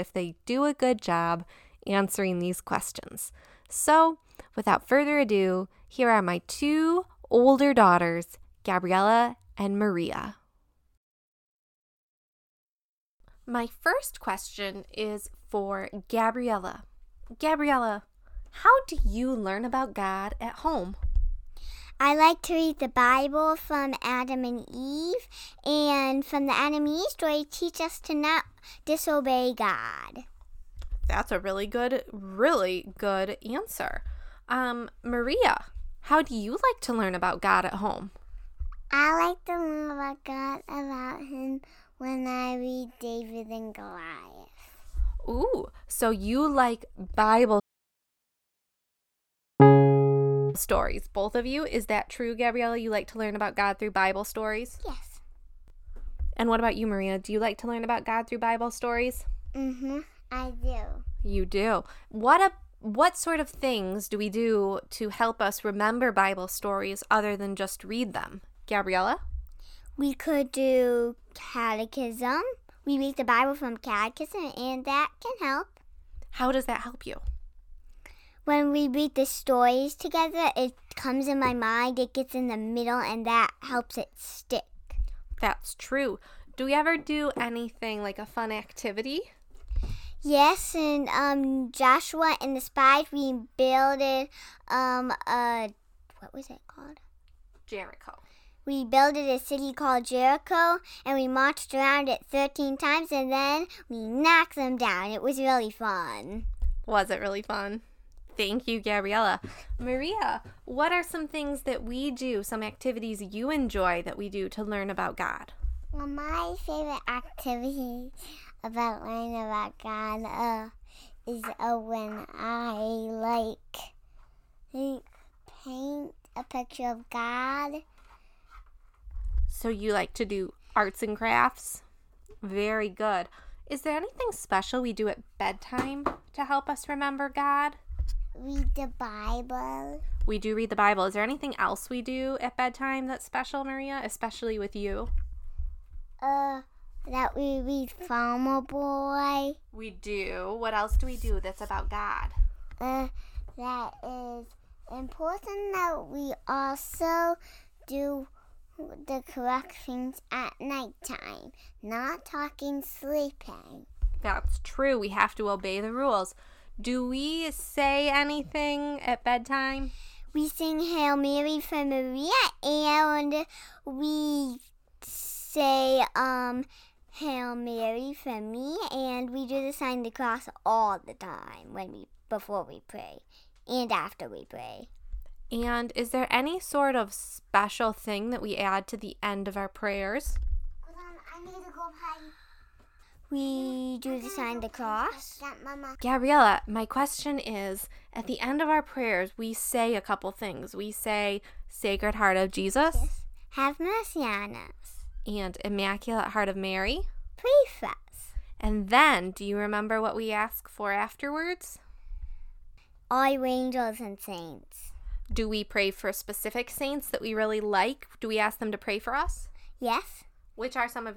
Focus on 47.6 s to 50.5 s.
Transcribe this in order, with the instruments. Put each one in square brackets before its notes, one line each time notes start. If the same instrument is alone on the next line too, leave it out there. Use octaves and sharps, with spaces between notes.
[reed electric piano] C#3 G#4